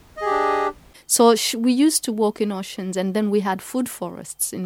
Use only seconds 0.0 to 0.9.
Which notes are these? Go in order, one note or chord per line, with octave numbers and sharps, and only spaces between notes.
D4 G4 G#4 D#5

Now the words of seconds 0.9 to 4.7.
So sh- we used to walk in oceans and then we had food forests in